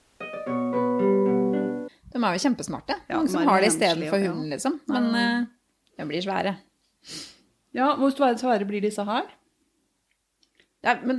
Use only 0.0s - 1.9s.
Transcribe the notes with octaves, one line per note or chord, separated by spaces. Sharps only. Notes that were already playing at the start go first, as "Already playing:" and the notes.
D#5
D5
B2 C#5
B2 B4
G3
B2
D4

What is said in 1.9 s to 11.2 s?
De er jo kjempesmarte. Ja, mange som har det istedenfor ja. hunden, liksom. Men eh, de blir svære. Ja, Hvor svære blir disse her? Ja, men